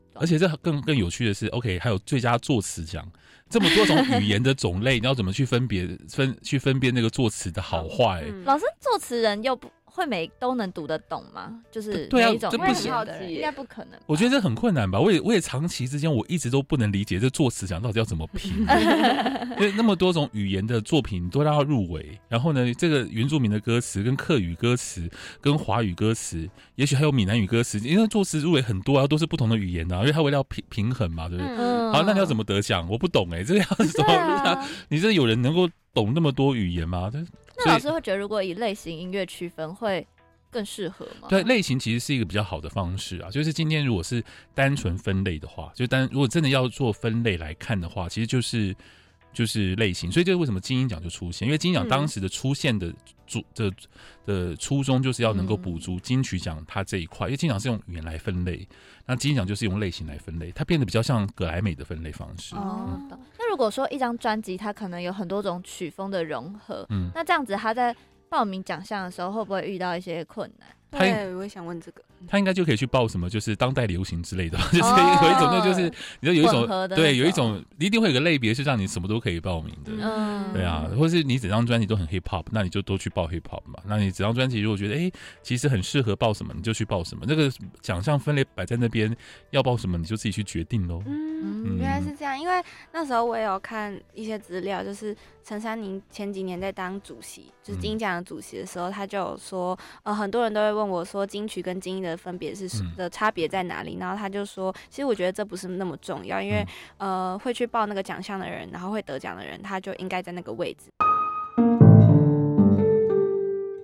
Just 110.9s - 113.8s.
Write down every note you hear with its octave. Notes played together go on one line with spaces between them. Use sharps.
D#6
A#3
A1
D3
G2
A4
G4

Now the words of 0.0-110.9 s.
而且这更更有趣的是，OK，还有最佳作词奖，这么多种语言的种类， 你要怎么去分别分去分辨那个作词的好坏？嗯、老师，作词人又不。会每都能读得懂吗？就是对啊，这不行，应该不可能。我觉得这很困难吧。我也我也长期之间，我一直都不能理解这作词奖到底要怎么评。因为那么多种语言的作品都让他入围，然后呢，这个原住民的歌词跟客语歌词跟华语歌词，也许还有闽南语歌词，因为作词入围很多啊，都是不同的语言的，因为它为了要平平衡嘛，对不对？嗯、好，那你要怎么得奖？我不懂哎、欸，这个样子说，啊、 你这有人能够懂那么多语言吗？那老师会觉得，如果以类型音乐区分，会更适合吗？对，类型其实是一个比较好的方式啊。就是今天如果是单纯分类的话，就单如果真的要做分类来看的话，其实就是就是类型。所以这是为什么金鹰奖就出现？因为金鹰奖当时的出现的主的的初衷就是要能够补足金曲奖它这一块，因为金奖是用语言来分类，那金鹰奖就是用类型来分类，它变得比较像格莱美的分类方式。哦，如果说一张专辑它可能有很多种曲风的融合，嗯，那这样子他在。报名奖项的时候会不会遇到一些困难？对，我也想问这个。他应该就可以去报什么，就是当代流行之类的， 就是有一种，那就是你说有一种，对，有一种一定会有个类别是让你什么都可以报名的，嗯，对啊，或是你整张专辑都很 hip hop，那你就都去报 hip hop 嘛。那你整张专辑如果觉得哎，其实很适合报什么，你就去报什么。那个奖项分类摆在那边，要报什么你就自己去决定喽。嗯，原来是这样，因为那时候我也有看一些资料，就是陈珊妮前几年在当主席，就是金奖的主席的时候，他就有说，呃，很多人都会问我说，金曲跟金音的分别是什么的差别在哪里？然后他就说，其实我觉得这不是那么重要，因为呃，会去报那个奖项的人，然后会得奖的人，他就应该在那个位置。